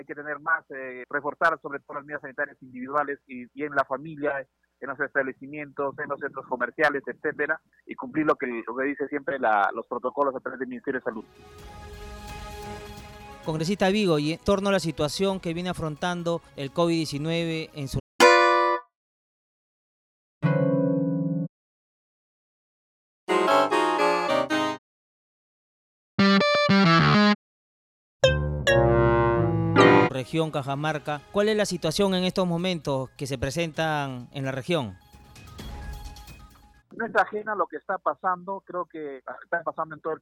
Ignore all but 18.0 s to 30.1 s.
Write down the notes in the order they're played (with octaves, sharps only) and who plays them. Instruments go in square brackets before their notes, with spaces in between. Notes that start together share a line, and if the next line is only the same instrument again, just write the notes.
[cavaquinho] F4 B4 D5
[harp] D3 E3 F#3 C#4 B4 C5
[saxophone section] F3 F#3 G#3 D#4 E4 F#4
G2 D3 C#4 C5 C#5 E5
F3 D#4 F4 F#4 G#4
F3 D4 G#4
D#2 C3 D4 D#4 C#5 D5
G#2 C3 G#3 D#4
[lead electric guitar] G3
D5
D5
G3
E3
D2
G#3
[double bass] D2 [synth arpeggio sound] C5
[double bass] C2 [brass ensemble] A#2 [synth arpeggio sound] C#5 A#6
[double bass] A2 E3
[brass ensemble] G2 [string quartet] B2 F3 B3 [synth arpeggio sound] C#4 G4 D#5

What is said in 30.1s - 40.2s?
región Cajamarca, ¿cuál es la situación en estos momentos que se presentan en la región? No es ajena a lo que está pasando, creo que está pasando en todo el